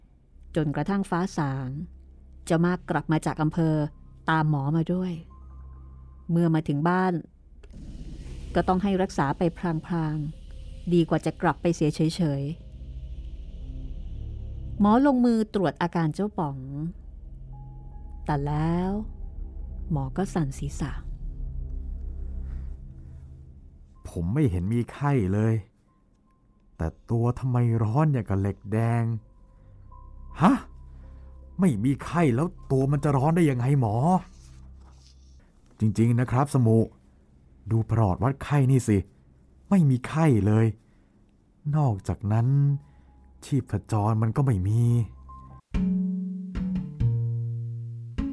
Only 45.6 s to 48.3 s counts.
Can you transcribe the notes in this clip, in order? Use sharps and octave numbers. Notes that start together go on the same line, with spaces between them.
F#3 G#3
E3 F#3
D3
A#2
C#4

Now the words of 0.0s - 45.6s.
จนกระทั่งฟ้าสางจะมากกลับมาจากอำเภอตามหมอมาด้วยเมื่อมาถึงบ้านก็ต้องให้รักษาไปพลางๆ ดีกว่าจะกลับไปเสียเฉยๆหมอลงมือตรวจอาการเจ้าป๋องแต่แล้วหมอก็สั่นศีรษะผมไม่เห็นมีไข้เลยแต่ตัวทำไมร้อนอย่างกับเหล็กแดงฮะไม่มีไข้แล้วตัวมันจะร้อนได้ยังไงหมอจริงๆนะครับสมุดูปลอดวัดไข้นี่สิไม่มีไข้เลยนอกจากนั้นชีพจรมันก็ไม่มี